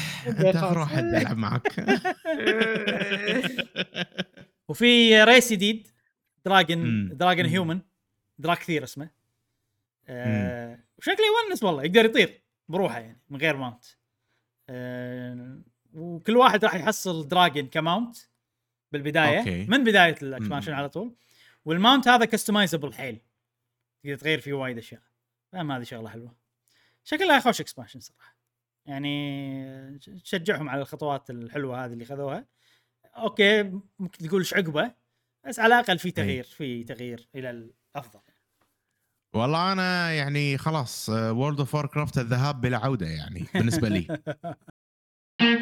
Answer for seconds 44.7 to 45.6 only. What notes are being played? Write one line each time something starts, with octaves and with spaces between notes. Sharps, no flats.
A#3